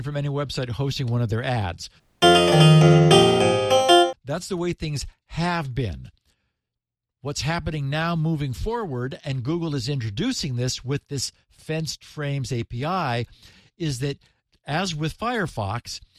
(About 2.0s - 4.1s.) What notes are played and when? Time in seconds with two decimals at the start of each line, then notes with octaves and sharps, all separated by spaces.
2.22 F2 F4
2.35 D#4
2.48 D#3 D4
2.60 D#4
2.81 F2
3.11 A#1 D#4 G4
3.41 G#2
3.71 C4
3.89 F4